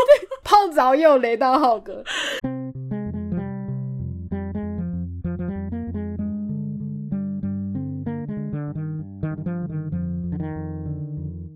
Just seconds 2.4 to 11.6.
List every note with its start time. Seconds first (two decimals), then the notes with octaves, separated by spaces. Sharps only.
2.44 C3 C4
2.75 C3
2.91 G#3
3.06 F2
3.14 G#3
3.32 F3
3.37 C3 G3
3.68 C3
3.99 F2
4.31 F2 G3
4.55 G#3
4.63 F2
4.78 F3
4.93 F2
5.24 F2 F3
5.39 F3
5.48 G3
5.55 F2
5.72 A#3
5.87 F2
5.94 G#3
6.19 G2 G#3
6.49 D3
6.80 D3
7.11 G2 G3
7.43 G2 G3
7.74 D3 C4
8.06 D3 A#3
8.28 G#3
8.37 D3
8.53 D3
8.68 G2
8.75 D#3
8.99 G2
9.23 D#3
9.31 G2
9.38 D#3
9.46 F3
9.62 D3
9.69 D#3
9.92 F2 F3
10.24 F2
10.32 D3
10.40 D#3
10.56 F2
10.86 D3
11.17 F2